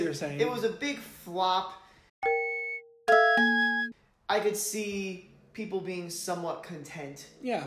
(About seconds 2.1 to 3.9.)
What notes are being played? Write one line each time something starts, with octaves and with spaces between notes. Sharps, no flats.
A#4 G5 C#7
A4 E5 F5 G#6
A#3 G#5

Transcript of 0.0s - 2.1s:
what you're saying. It was a big flop.